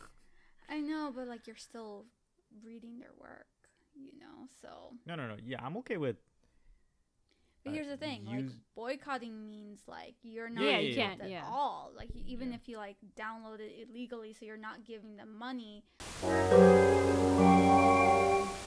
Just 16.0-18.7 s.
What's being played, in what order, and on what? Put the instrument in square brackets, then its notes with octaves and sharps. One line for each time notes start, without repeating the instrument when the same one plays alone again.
[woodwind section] F#2 [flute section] D#4 E4 C#5
[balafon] F#3 B4 [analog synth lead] G3 [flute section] G#4 C5
[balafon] F#3 [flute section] F5 G5 C#6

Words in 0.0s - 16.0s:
i know but like you're still reading their work you know so No, no, no. Yeah, I'm okay with. But here's the thing, like boycotting means like you're not Yeah, you can't, at yeah. all. Like even Yeah. if you like download it illegally, so you're not giving them money.